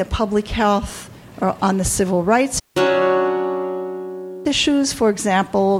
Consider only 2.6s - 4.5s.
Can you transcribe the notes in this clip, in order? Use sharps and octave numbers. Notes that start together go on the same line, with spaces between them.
F#3 C#4 D4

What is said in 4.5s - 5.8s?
issues, for example,